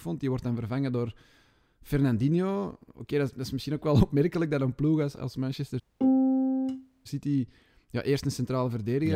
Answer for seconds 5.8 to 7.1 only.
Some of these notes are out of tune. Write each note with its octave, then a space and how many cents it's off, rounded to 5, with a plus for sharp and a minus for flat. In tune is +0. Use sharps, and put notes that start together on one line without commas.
C4 +10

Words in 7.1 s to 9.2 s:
City ja, eerst een centrale verdediger Ja.